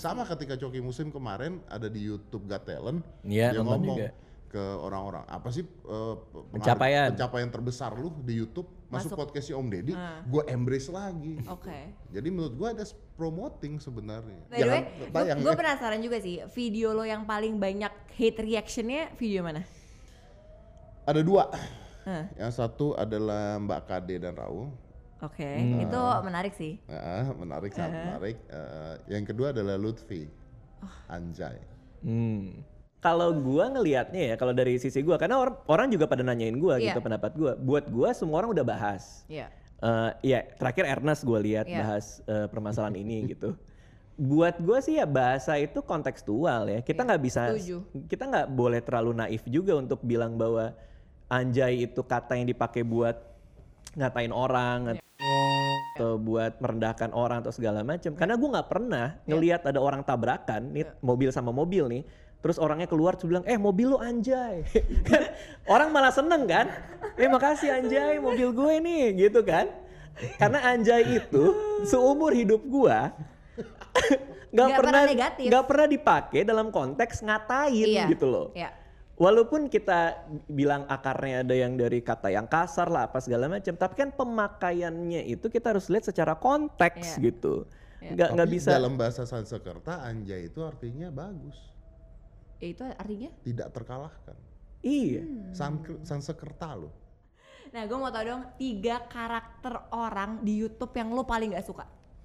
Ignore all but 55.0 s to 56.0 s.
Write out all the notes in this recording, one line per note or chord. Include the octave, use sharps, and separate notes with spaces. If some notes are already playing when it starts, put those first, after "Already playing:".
C#3 A#5